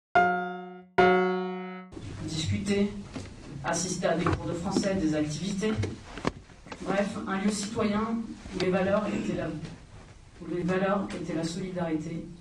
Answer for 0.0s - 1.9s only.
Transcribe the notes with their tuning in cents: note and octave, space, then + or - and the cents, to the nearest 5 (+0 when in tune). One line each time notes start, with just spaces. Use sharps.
F#3 -20 F5 +20
F#3 +0 F5 +35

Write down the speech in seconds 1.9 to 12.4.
discuter, assister à des cours de français, des activités. Bref, un lieu citoyen où les valeurs étaient où les valeurs étaient la solidarité